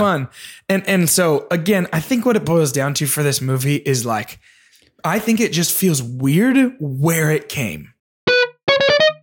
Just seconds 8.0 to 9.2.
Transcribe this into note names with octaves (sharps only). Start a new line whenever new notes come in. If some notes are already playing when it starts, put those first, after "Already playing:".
B4
C#5
C#5
D5
D#5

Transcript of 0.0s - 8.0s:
fun. And and so again, I think what it boils down to for this movie is like I think it just feels weird where it came.